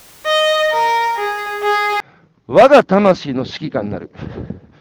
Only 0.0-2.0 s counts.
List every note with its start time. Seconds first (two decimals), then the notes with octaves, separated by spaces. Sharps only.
0.26 D#5
0.71 A#4
1.17 G#4
1.63 G#4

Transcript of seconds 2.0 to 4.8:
我が魂の指揮官になる。